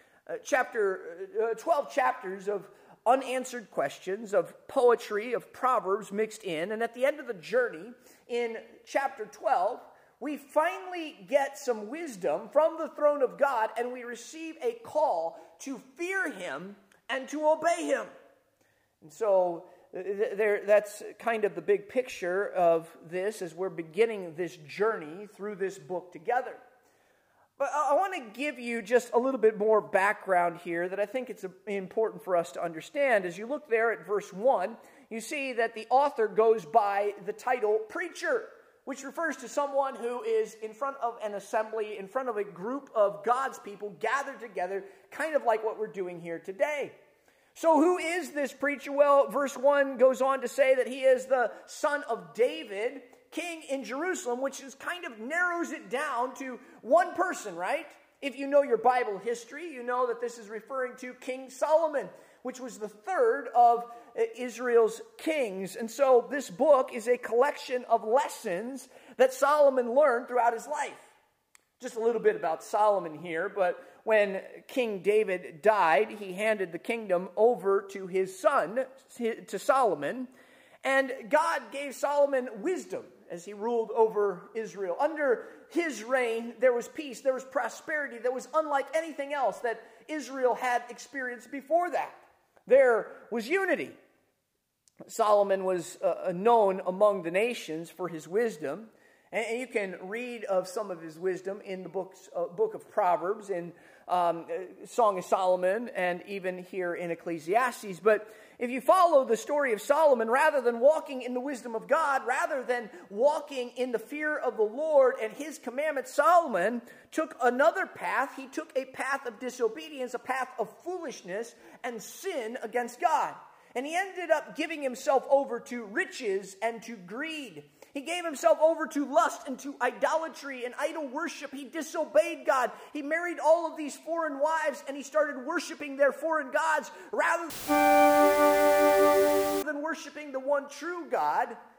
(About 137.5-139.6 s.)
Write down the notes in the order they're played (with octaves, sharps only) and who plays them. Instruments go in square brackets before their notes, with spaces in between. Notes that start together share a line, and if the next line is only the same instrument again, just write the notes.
[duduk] D4 [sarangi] G5
[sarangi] G4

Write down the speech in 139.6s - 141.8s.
than worshiping the one true God.